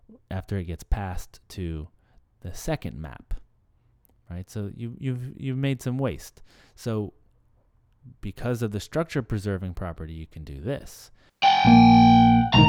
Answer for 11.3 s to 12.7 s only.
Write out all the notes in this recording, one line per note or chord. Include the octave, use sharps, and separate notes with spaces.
F#5 G5
A#1 A#3
B1 G#2 D#3 A#5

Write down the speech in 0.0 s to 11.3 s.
after it gets passed to the second map. Right? So you you've you've made some waste. So because of the structure preserving property, you can do this.